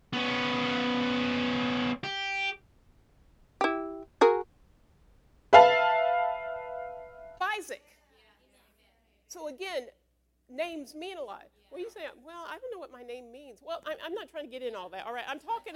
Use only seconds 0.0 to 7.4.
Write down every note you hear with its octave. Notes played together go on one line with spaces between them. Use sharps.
B3 C#4
G4
E4 G4
F#4 G#4 A#4
B4 E5 F5 A5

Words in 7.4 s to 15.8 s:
Isaac. So again, names mean a lot. Well, you say, well, I don't know what my name means. Well, I'm, I'm not trying to get in all that. All right, I'm talking